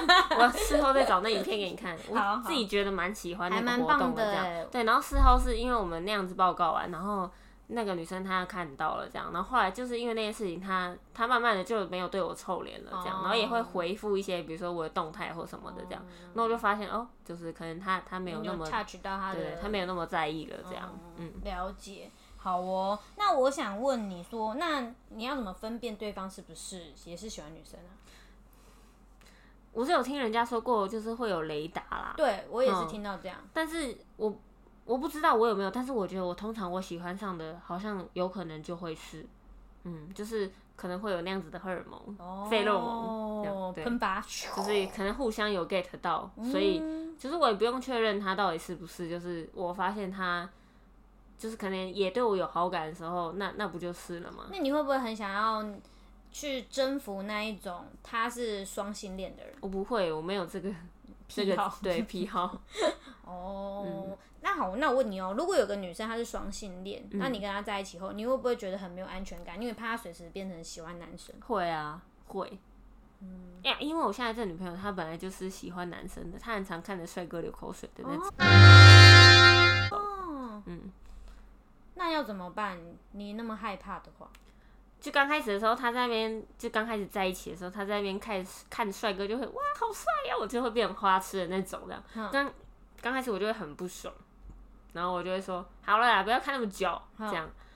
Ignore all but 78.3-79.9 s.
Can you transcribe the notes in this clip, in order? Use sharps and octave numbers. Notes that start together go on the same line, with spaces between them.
G2 C4 F4